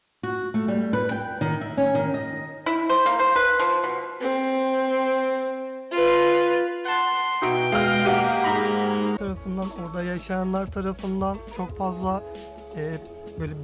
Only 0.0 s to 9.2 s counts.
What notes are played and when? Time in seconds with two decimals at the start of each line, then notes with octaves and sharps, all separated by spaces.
0.23 F#4
0.54 A3
0.68 G3
0.93 B4
1.11 G5
1.41 D#3
1.61 E5
1.77 C#4
1.95 D#3
2.14 D#5
2.66 E4
2.89 C5
3.06 A#3
3.19 C5
3.36 B4
3.60 F3
3.84 B2
4.21 C4
5.91 F4 B4
6.85 F#5 A5 C6
7.42 B2 D#4 E4 F#4 G5
7.72 G#3 D#5 F5 F6
8.05 A#3 G4 D#5 F5 F#5 D#7
8.44 G#2 D#4 A#5 B5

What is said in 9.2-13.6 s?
tarafından orada yaşayanlar tarafından çok fazla e, böyle